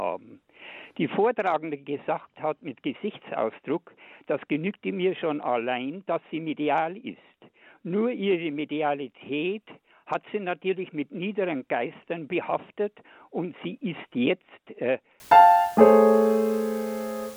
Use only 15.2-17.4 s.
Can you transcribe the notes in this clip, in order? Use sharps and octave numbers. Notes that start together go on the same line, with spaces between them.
F5 G5 A5
A3 G#4 C5 C#5